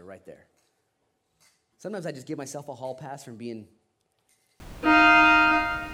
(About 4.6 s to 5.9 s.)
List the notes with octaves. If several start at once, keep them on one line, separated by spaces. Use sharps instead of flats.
D#4 F5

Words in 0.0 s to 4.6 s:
right there. Sometimes I just give myself a hall pass from being